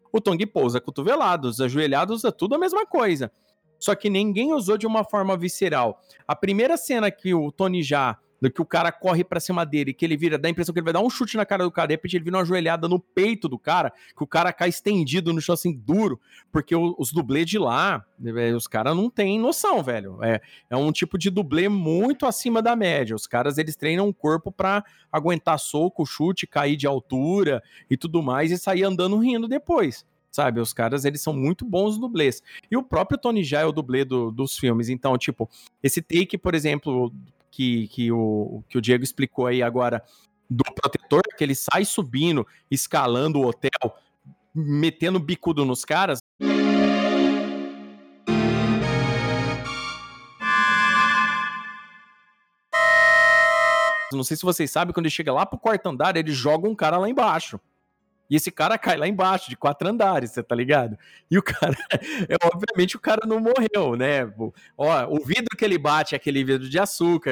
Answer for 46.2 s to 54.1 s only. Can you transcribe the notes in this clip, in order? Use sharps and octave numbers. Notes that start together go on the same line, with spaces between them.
G#3 C#4 F4 D5 D#5 F5
D#2 A#2 A3 F4 G4 D#6
A#1 C3 A#4 D#5 G#5 C#7
C#6 D6 F6 C#7
A5 C6 D6 F#6 G#6
D#5 E5 C6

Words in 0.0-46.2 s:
o Tong Po usa cotovelado, os ajoelhados usa tudo a mesma coisa. Só que ninguém usou de uma forma visceral. A primeira cena que o Tony Já do que o cara corre para cima dele, que ele vira, dá a impressão que ele vai dar um chute na cara do cara, de repente ele vira uma joelhada no peito do cara, que o cara cai estendido no chão assim, duro, porque os dublês de lá, é, os caras não têm noção, velho. É, é um tipo de dublê muito acima da média. Os caras, eles treinam o corpo pra aguentar soco, chute, cair de altura e tudo mais, e sair andando rindo depois sabe? Os caras, eles são muito bons dublês. E o próprio Tony já é o dublê do, dos filmes. Então, tipo, esse take, por exemplo, que, que, o, que o Diego explicou aí agora do protetor, que ele sai subindo, escalando o hotel, metendo bicudo nos caras.